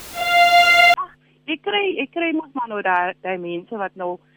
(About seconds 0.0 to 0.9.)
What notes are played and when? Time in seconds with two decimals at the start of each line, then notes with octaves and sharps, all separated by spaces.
0.20 F5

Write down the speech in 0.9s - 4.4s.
ek kry ek kry mos maar nou daai daai mense wat nou